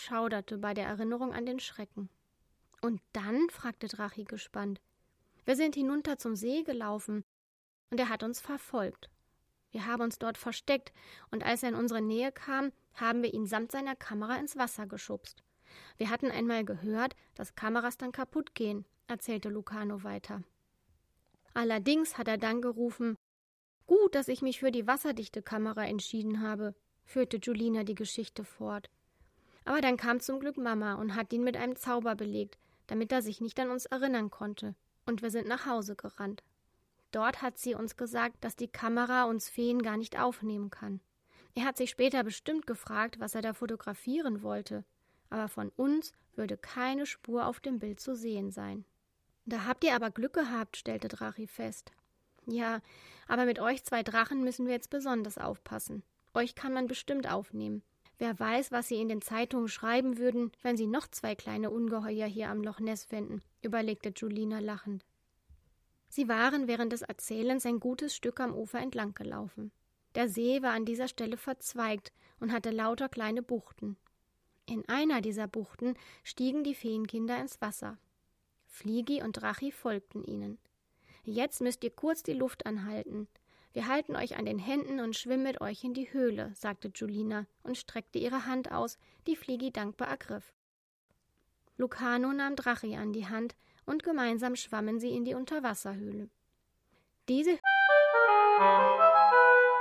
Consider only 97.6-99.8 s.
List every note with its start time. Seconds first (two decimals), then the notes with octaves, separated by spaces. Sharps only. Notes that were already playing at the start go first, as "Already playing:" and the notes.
97.66 G5
97.89 D5
98.14 A#4
98.28 G#4
98.59 G3
98.79 C5
98.99 E5
99.15 G#5
99.32 B4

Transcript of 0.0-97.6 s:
schauderte bei der Erinnerung an den Schrecken. Und dann? fragte Drachi gespannt. Wir sind hinunter zum See gelaufen, und er hat uns verfolgt. Wir haben uns dort versteckt, und als er in unsere Nähe kam, haben wir ihn samt seiner Kamera ins Wasser geschubst. Wir hatten einmal gehört, dass Kameras dann kaputt gehen, erzählte Lucano weiter. Allerdings hat er dann gerufen, Gut, dass ich mich für die wasserdichte Kamera entschieden habe, führte Julina die Geschichte fort. Aber dann kam zum Glück Mama und hat ihn mit einem Zauber belegt, damit er sich nicht an uns erinnern konnte, und wir sind nach Hause gerannt. Dort hat sie uns gesagt, dass die Kamera uns Feen gar nicht aufnehmen kann. Er hat sich später bestimmt gefragt, was er da fotografieren wollte, aber von uns würde keine Spur auf dem Bild zu sehen sein. Da habt ihr aber Glück gehabt, stellte Drachi fest. Ja, aber mit euch zwei Drachen müssen wir jetzt besonders aufpassen. Euch kann man bestimmt aufnehmen. Wer weiß, was sie in den Zeitungen schreiben würden, wenn sie noch zwei kleine Ungeheuer hier am Loch Ness fänden, überlegte Julina lachend. Sie waren während des Erzählens ein gutes Stück am Ufer entlang gelaufen. Der See war an dieser Stelle verzweigt und hatte lauter kleine Buchten. In einer dieser Buchten stiegen die Feenkinder ins Wasser. Fliegi und Drachi folgten ihnen. Jetzt müsst ihr kurz die Luft anhalten. Wir halten euch an den Händen und schwimmen mit euch in die Höhle, sagte Julina und streckte ihre Hand aus, die Fliegi dankbar ergriff. Lucano nahm Drachi an die Hand und gemeinsam schwammen sie in die Unterwasserhöhle. Diese